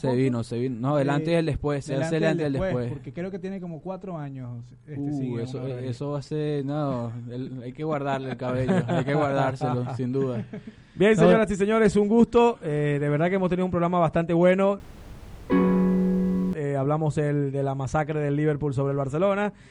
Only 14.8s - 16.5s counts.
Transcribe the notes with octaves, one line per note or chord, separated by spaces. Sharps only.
F#3 C#4 F#4 G#4 B4